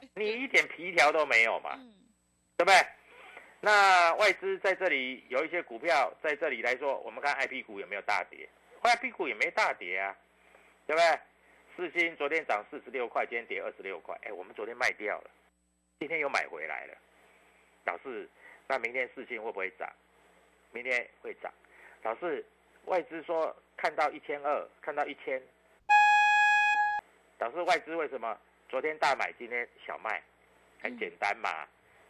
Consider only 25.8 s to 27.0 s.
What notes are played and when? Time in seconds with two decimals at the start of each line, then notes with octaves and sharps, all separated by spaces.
25.90 G#5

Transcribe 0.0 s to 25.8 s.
你一点皮条都没有嘛，嗯，对不对？那外资在这里有一些股票在这里来说，我们看 I P 股有没有大跌？I P 股也没大跌啊，对不对？四星昨天涨四十六块，今天跌二十六块，哎，我们昨天卖掉了，今天又买回来了。老师，那明天四星会不会涨？明天会涨。老师，外资说看到一千二，看到一千。